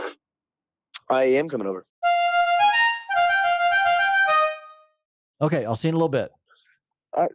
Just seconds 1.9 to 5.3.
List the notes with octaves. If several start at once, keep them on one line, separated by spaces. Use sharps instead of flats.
F5
F5
F5
G#5
A#5
G5
F5
G5
F5
F5
G5
F5
G5
G5
D#5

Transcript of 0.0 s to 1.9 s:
I am coming over.